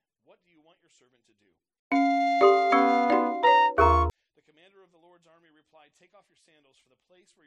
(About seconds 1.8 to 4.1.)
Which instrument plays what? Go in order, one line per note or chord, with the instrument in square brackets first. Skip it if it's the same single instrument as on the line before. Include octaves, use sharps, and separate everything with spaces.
[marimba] C#4 [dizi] F5
[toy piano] G4 A4 C6 [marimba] D5
[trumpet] B3 [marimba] C#4 [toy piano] D5 C#6 E6
[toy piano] D#4 F#4 [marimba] D5 F#5
[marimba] B4 C#5 [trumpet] A#5
[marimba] D#2 [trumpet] F4 [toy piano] G#4 A#4 A#5 [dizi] C#6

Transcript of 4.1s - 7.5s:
The commander of the Lord's army replied, Take off your sandals, for the place where